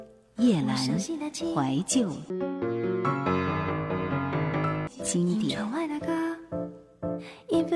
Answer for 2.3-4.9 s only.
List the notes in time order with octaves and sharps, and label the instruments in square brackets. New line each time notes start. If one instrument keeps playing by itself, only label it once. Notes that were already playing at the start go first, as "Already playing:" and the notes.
Already playing: [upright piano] F#3
C#4
A#2
F#3
C#3 C#6 E6
F#2
G#1
G#1
F#2
C#3
G#1
G#1
E6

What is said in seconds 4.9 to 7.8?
经典。